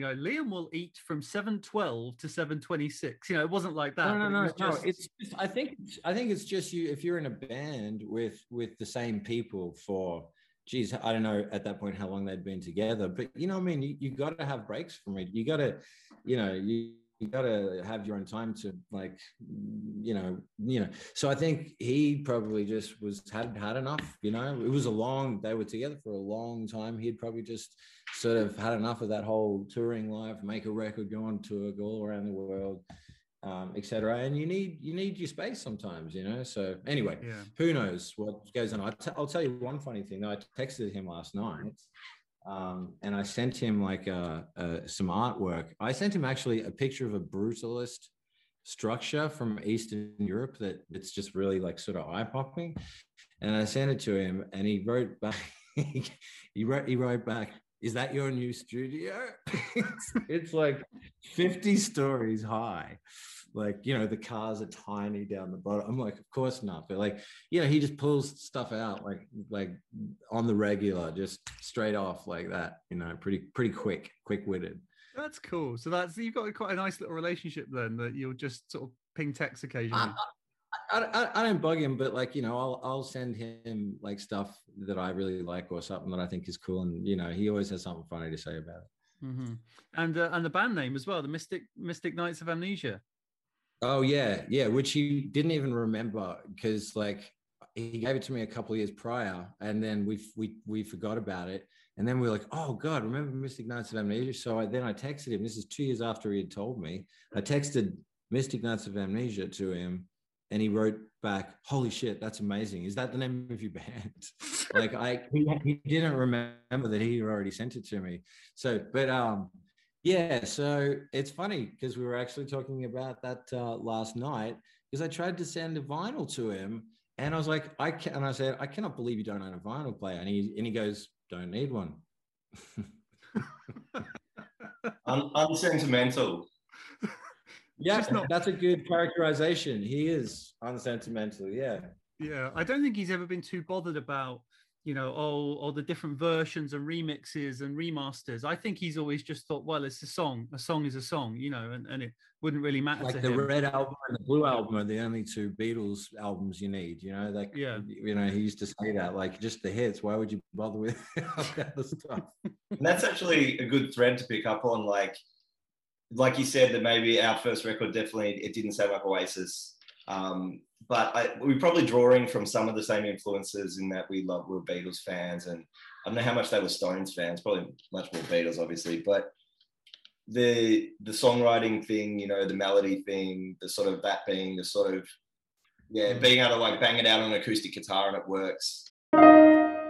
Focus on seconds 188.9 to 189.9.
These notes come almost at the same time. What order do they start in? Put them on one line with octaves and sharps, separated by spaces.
D#4 F5 D#5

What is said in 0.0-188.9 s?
Uh, Liam will eat from seven twelve to seven twenty six. You know, it wasn't like that. No, no, but it no, no. just- It's just, I think I think it's just you if you're in a band with with the same people for geez, I don't know at that point how long they'd been together, but you know, what I mean, you, you got to have breaks from it. You got to, you know, you you got to have your own time to like, you know, you know. So I think he probably just was had had enough. You know, it was a long. They were together for a long time. He'd probably just sort of had enough of that whole touring life, make a record, go on tour, go all around the world um, etc. And you need you need your space sometimes, you know. So anyway, Yeah. who knows what goes on? I'll, t- I'll tell you one funny thing. Though. I texted him last night, um, and I sent him like uh, uh, some artwork. I sent him actually a picture of a brutalist structure from Eastern Europe that it's just really like sort of eye popping. And I sent it to him, and he wrote back. he wrote he wrote back. Is that your new studio? it's, it's like 50 stories high. Like you know the cars are tiny down the bottom. I'm like, of course not, but like you know he just pulls stuff out like like on the regular, just straight off like that. You know, pretty pretty quick, quick witted. That's cool. So that's you've got quite a nice little relationship then that you'll just sort of ping text occasionally. I, I, I, don't bug him, but like you know, I'll I'll send him like stuff that I really like or something that I think is cool, and you know, he always has something funny to say about it. Mm-hmm. And uh, and the band name as well, the Mystic Mystic Knights of Amnesia. Oh yeah, yeah, which he didn't even remember because like he gave it to me a couple years prior, and then we we we forgot about it, and then we were like, oh god, remember Mystic Knights of Amnesia? So I, then I texted him. This is two years after he had told me. I texted Mystic Knights of Amnesia to him, and he wrote back, "Holy shit, that's amazing! Is that the name of your band?" like I, he, he, didn't remember that he already sent it to me. So, but um, yeah. So it's funny because we were actually talking about that uh, last night because I tried to send a vinyl to him, and I was like, I can, and I said, I cannot believe you don't own a vinyl player, and he and he goes, "Don't need one." Un- unsentimental. Yeah, not... that's a good characterization. He is unsentimental. Yeah. Yeah, I don't think he's ever been too bothered about you know all all the different versions and remixes and remasters. I think he's always just thought, well, it's a song. A song is a song, you know, and, and it wouldn't really matter. Like to the him. Red album and the Blue album are the only two Beatles albums you need. You know, like yeah, you know, he used to say that, like just the hits. Why would you bother with the stuff? And that's actually a good thread to pick up on, like like you said, that maybe our first record definitely it didn't sound like Oasis, um, but I, we're probably drawing from some of the same influences in that we love we're Beatles fans, and I don't know how much they were Stones fans, probably much more Beatles, obviously, but the the songwriting thing, you know, the melody thing, the sort of that being the sort of yeah, being able to like bang it out on an acoustic guitar and it works.